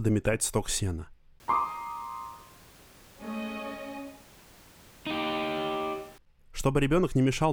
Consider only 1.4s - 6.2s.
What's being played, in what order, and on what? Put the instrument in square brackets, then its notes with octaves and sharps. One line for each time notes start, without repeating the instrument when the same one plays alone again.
[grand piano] A#5 C6 D6 D#6
[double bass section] G#3 A3 [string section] C#4 D#5
[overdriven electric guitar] D#4 G4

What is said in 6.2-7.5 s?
Чтобы ребенок не мешал